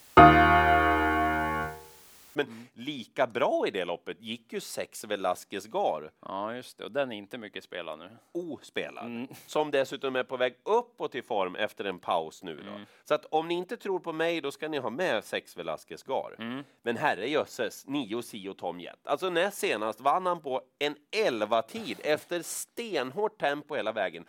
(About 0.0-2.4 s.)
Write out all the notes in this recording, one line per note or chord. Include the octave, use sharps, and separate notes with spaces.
D#2 F4 D#6